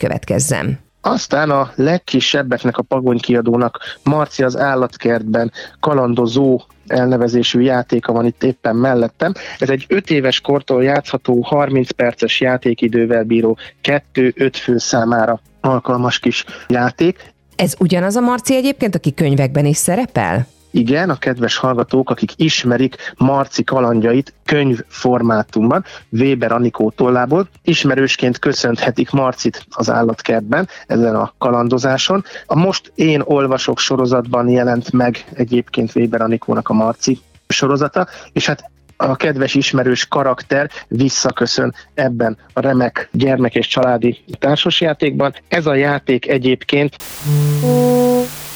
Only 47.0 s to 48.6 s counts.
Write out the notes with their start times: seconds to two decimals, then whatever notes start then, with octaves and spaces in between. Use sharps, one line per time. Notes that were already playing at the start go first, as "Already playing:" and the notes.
47.23 D3
47.64 B3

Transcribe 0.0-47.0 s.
következzem? Aztán a legkisebbeknek a Pagony kiadónak Marci az állatkertben kalandozó elnevezésű játéka van itt éppen mellettem. Ez egy 5 éves kortól játszható, 30 perces játékidővel bíró 2-5 fő számára alkalmas kis játék. Ez ugyanaz a Marci egyébként, aki könyvekben is szerepel? Igen, a kedves hallgatók, akik ismerik Marci kalandjait könyv formátumban, Weber Anikó tollából, ismerősként köszönhetik Marcit az állatkertben ezen a kalandozáson. A most én olvasok sorozatban jelent meg egyébként Weber Anikónak a Marci sorozata, és hát a kedves ismerős karakter visszaköszön ebben a remek gyermek és családi társasjátékban. Ez a játék egyébként